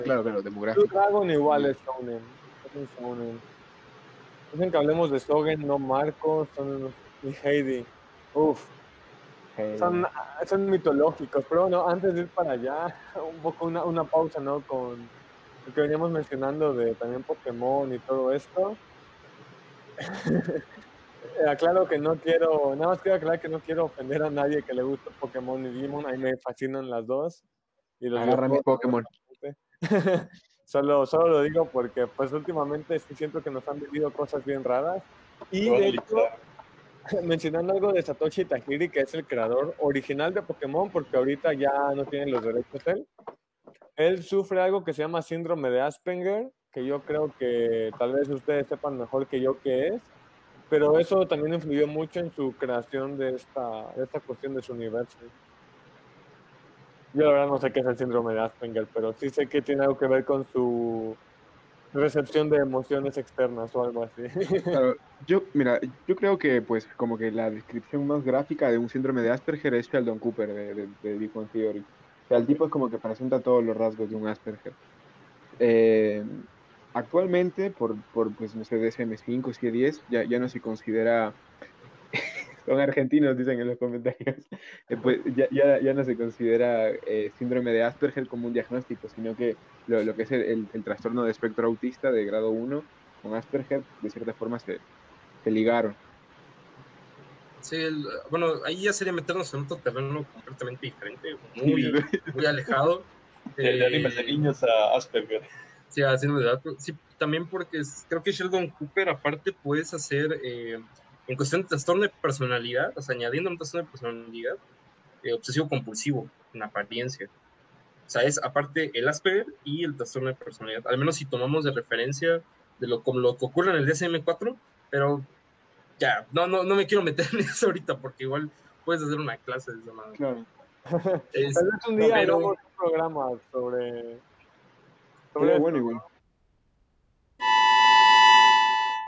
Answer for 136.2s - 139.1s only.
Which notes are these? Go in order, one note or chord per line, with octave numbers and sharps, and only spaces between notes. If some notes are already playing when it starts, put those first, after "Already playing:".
A5 B5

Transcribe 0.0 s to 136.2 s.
Ah, claro, claro, demográfico. Dragon igual es shounen. Es un shounen. Dicen que hablemos de Sogen, no Marco, son y Heidi. Uf, son, son mitológicos, pero bueno, antes de ir para allá, un poco una, una pausa, ¿no? Con lo que veníamos mencionando de también Pokémon y todo esto. Aclaro que no quiero, nada más quiero aclarar que no quiero ofender a nadie que le guste Pokémon y Digimon, a mí me fascinan las dos. Y los Agarra mi Pokémon. solo, solo lo digo porque pues últimamente sí siento que nos han vivido cosas bien raras. Y de hecho, mencionando algo de Satoshi Tajiri, que es el creador original de Pokémon, porque ahorita ya no tiene los derechos él. Él sufre algo que se llama síndrome de Asperger, que yo creo que tal vez ustedes sepan mejor que yo qué es, pero eso también influyó mucho en su creación de esta, de esta cuestión de su universo. Yo la verdad no sé qué es el síndrome de Asperger, pero sí sé que tiene algo que ver con su recepción de emociones externas o algo así. Claro, yo, mira, yo creo que pues como que la descripción más gráfica de un síndrome de Asperger es Sheldon Cooper de, de, de Big Theory. O sea, el tipo es como que presenta todos los rasgos de un Asperger. Eh, actualmente, por, por pues, no sé, DSM-5, C10, ya, ya no se considera... Son argentinos, dicen en los comentarios. Eh, pues ya, ya, ya no se considera eh, síndrome de Asperger como un diagnóstico, sino que lo, lo que es el, el- el trastorno de espectro autista de grado 1 con Asperger, de cierta forma se, se ligaron. Sí, el- bueno, ahí ya sería meternos en otro terreno completamente diferente, muy, muy alejado. De, de Eh, de niños a Asperger. Sí, haciendo de datos. Sí, también porque es- creo que Sheldon Cooper, aparte, puedes hacer, eh, en cuestión de trastorno de personalidad, o sea, añadiendo un trastorno de personalidad, eh, obsesivo compulsivo, en apariencia. O sea, es aparte el Asperger y el trastorno de personalidad. Al menos si tomamos de referencia de lo, como lo que ocurre en el DSM-4, pero ya, no, no, no me quiero meter en eso ahorita porque igual puedes hacer una clase de esa manera. Claro. Es- Tal vez un día pero- un programa sobre, sobre bueno, igual.